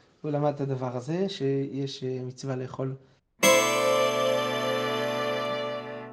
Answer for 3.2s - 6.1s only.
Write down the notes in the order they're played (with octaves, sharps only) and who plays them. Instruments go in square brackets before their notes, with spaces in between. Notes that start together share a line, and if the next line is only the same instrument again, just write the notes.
[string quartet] B2 D3 A3 [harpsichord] E4 C#6 [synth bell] C5 [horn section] D5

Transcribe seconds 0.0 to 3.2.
הוא למד את הדבר הזה, שיש אה, מצווה לאכול